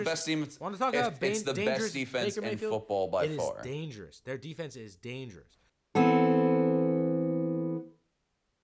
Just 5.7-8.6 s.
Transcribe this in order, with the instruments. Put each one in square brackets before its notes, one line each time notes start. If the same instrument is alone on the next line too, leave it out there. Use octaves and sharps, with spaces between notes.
[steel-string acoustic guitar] E3 B3 C4 A4